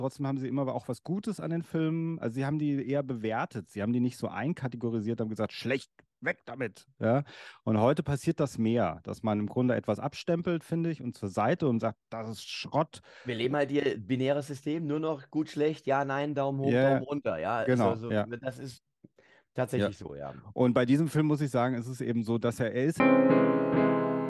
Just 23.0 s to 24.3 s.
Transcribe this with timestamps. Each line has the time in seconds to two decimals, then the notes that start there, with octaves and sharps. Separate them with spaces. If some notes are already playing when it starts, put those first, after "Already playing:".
Already playing: C3 E3 G#3 C4 C#4
23.29 C3 E3 G#3 C#4
23.72 C3 E3 G#3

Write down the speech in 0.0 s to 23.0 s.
Trotzdem haben sie immer auch was Gutes an den Filmen. Also sie haben die eher bewertet. Sie haben die nicht so einkategorisiert, haben gesagt, schlecht, weg damit. Ja? Und heute passiert das mehr, dass man im Grunde etwas abstempelt, finde ich, und zur Seite und sagt, das ist Schrott. Wir leben halt hier binäres System, nur noch gut, schlecht, ja, nein, Daumen hoch, Ja, Daumen runter. Ja, genau, Also, ja. das ist tatsächlich so, ja. Und bei diesem Film muss ich sagen, ist es eben so, dass er, er ist